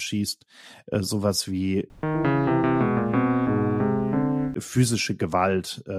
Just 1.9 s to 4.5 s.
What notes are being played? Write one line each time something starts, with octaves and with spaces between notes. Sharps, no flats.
D#3
E3
C#3
C3 E3
C3
B2 G#3
A#2
B2 C4
G#2 B2
C3 G#3
D3 C4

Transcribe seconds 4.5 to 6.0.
physische Gewalt äh,